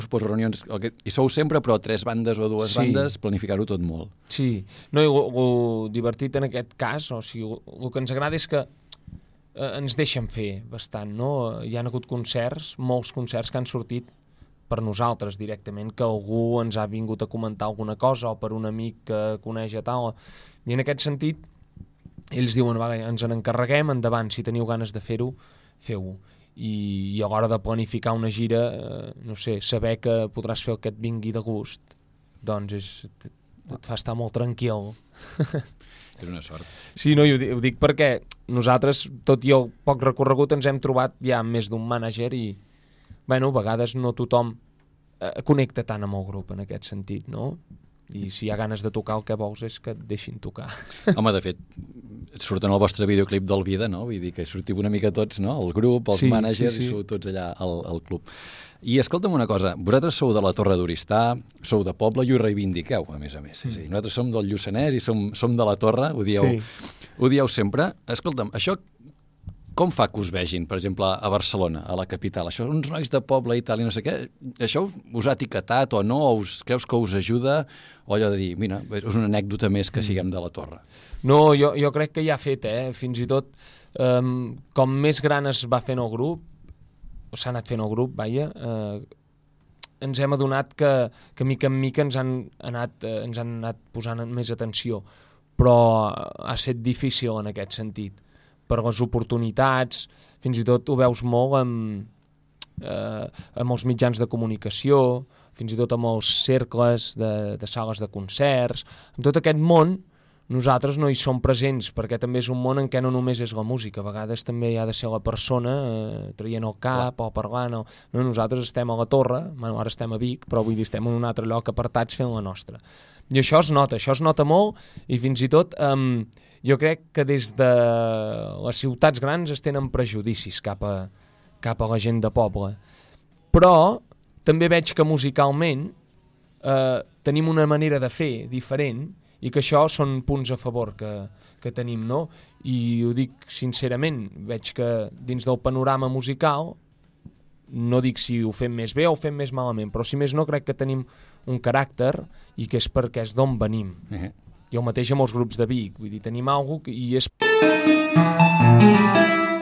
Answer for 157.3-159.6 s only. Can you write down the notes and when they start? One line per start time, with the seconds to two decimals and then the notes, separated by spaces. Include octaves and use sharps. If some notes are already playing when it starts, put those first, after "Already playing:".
157.42 A4
157.62 D#4
157.87 D#4
158.16 E3
158.40 A5
158.60 A#2
158.80 G#3
158.94 G3
159.15 E4